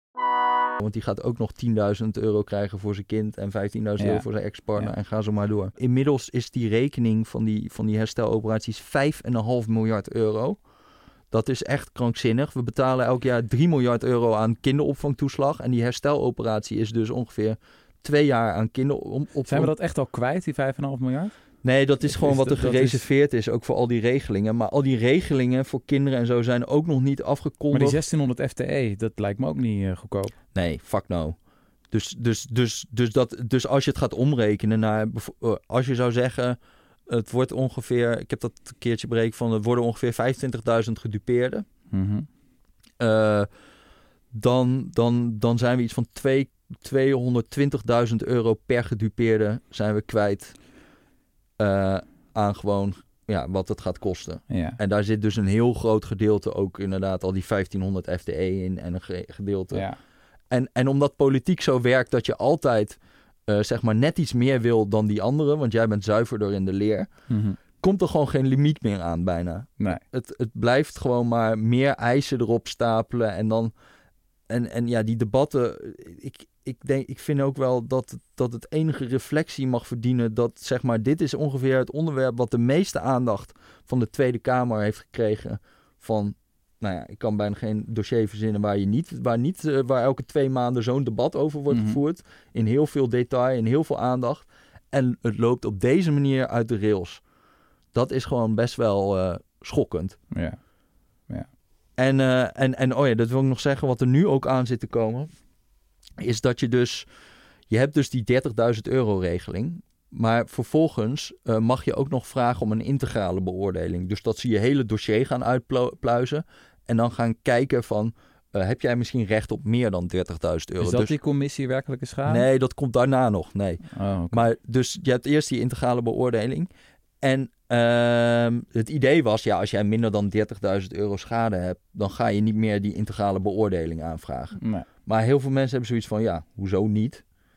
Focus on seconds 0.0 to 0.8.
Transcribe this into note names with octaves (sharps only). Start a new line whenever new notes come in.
B3 D#4 F#4 B5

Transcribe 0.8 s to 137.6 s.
Want die gaat ook nog 10.000 euro krijgen voor zijn kind en 15.000 Ja. euro voor zijn ex-partner. Ja. En ga zo maar door. Inmiddels is die rekening van die, van die hersteloperaties 5,5 miljard euro. Dat is echt krankzinnig. We betalen elk jaar 3 miljard euro aan kinderopvangtoeslag. En die hersteloperatie is dus ongeveer twee jaar aan kinderopvang. Zijn we dat echt al kwijt, die 5,5 miljard? Nee, dat is gewoon is wat er is- gereserveerd is, ook voor al die regelingen. Maar al die regelingen voor kinderen en zo zijn ook nog niet Maar afgekondigd. die 1600 FTE, dat lijkt me ook niet eh, goedkoop. Nee, fuck no. Dus, dus, dus, dus, dat, dus als je het gaat omrekenen naar... eh, Als je zou zeggen, het wordt ongeveer... Ik heb dat een keertje berekend van... Het worden ongeveer 25.000 gedupeerden. Mhm. Eh, dan, dan, dan zijn we iets van twee- 220.000 euro per gedupeerde zijn we kwijt eh, aan gewoon ja, wat het gaat kosten. Ja. En daar zit dus een heel groot gedeelte ook inderdaad al die 1500 FTE in en een ge- gedeelte. ja. En, en omdat politiek zo werkt dat je altijd eh, zeg maar net iets meer wil dan die anderen, want jij bent zuiverder in de leer, Mhm. komt er gewoon geen limiet meer aan bijna Nee. het, het blijft gewoon maar meer eisen erop stapelen. En dan. En, en ja, die debatten. Ik, ik, denk, ik vind ook wel dat, dat het enige reflectie mag verdienen. Dat zeg maar, dit is ongeveer het onderwerp wat de meeste aandacht van de Tweede Kamer heeft gekregen. Van. Nou ja, ik kan bijna geen dossier verzinnen waar je niet, waar niet, eh, waar elke twee maanden zo'n debat over wordt Mhm. gevoerd. In heel veel detail, in heel veel aandacht. En het loopt op deze manier uit de rails. Dat is gewoon best wel eh, schokkend. Ja. En, eh, en, en oh ja, dat wil ik nog zeggen, wat er nu ook aan zit te komen, is dat je dus, je hebt dus die 30.000 euro regeling, maar vervolgens eh, mag je ook nog vragen om een integrale beoordeling. Dus dat ze je hele dossier gaan uitpluizen. En dan gaan kijken van, eh, heb jij misschien recht op meer dan 30.000 euro? Is dat dus, die commissie werkelijke schade? Nee, dat komt daarna nog. Nee. Oh. Maar dus je hebt eerst die integrale beoordeling. En ehm, het idee was, ja, als jij minder dan 30.000 euro schade hebt, dan ga je niet meer die integrale beoordeling aanvragen. Nee. Maar heel veel mensen hebben zoiets van, ja, hoezo niet?